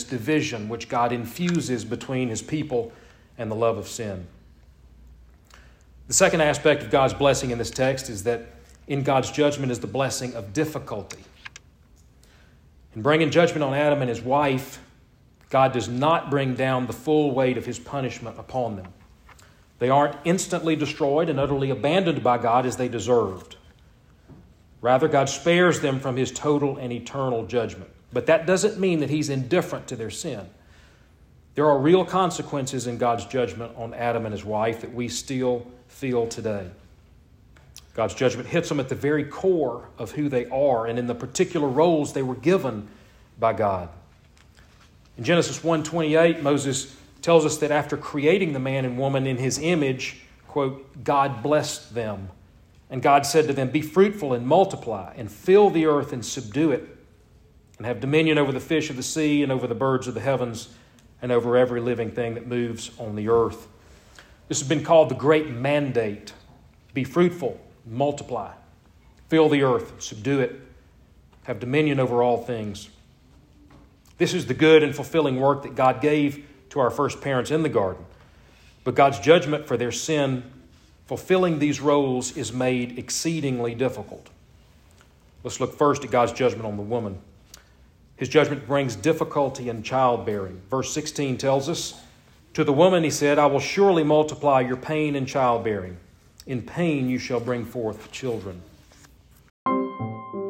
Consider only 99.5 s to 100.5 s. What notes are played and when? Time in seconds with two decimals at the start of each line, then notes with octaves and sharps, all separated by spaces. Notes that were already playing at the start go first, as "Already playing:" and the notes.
99.66 G3 C4 C6
99.99 A2
100.33 G3